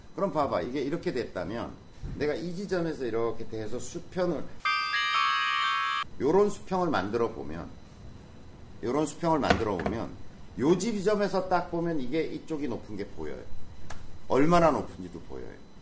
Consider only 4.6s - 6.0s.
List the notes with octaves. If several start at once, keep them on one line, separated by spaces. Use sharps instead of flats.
D6 D#6 G6 C7 D7 G7
G#6 A#6 C7 F#7
C#6 D6 E6 C#7 F7 G7
G6 A#6 G7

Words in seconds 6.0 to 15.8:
요런 수평을 만들어 보면 요런 수평을 만들어 보면 요 지점에서 딱 보면 이게 이쪽이 높은 게 보여요. 얼마나 높은지도 보여요.